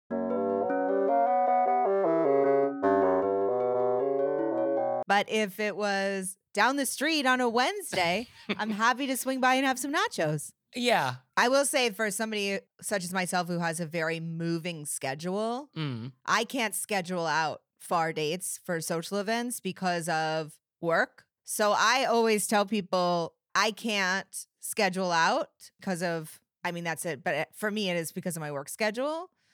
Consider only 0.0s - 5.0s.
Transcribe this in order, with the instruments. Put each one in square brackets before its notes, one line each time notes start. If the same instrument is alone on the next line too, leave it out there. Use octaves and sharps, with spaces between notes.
[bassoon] F#2 [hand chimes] A#3
[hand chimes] B4
[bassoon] G2
[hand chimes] B4
[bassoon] F#3
[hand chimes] C#4
[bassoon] G3 [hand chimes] C#5
[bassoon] A#3 [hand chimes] C#5
[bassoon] B3 [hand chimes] C#5
[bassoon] B3 [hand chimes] E5
[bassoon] B3 [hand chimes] G4
[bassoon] G3 [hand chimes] G4
[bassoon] E3 [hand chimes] A#4
[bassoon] C#3 [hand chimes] G4
[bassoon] C#3 [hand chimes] C#4
[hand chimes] C#4
[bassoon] G2 [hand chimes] C#4
[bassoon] F#2 [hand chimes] G4
[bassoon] G2 [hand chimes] B4
[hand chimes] G4
[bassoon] B2
[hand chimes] B4
[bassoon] B2
[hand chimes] G4
[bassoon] C#3 [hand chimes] G4
[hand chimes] C#5
[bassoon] D3
[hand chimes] E4
[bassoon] B2
[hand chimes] C#5
[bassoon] C#3
[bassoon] B2 [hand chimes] G5